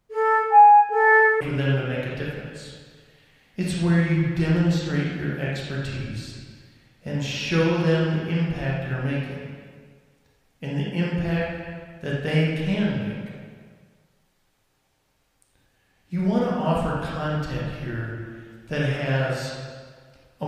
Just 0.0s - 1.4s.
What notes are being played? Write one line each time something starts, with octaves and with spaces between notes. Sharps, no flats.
A4
G#5
A4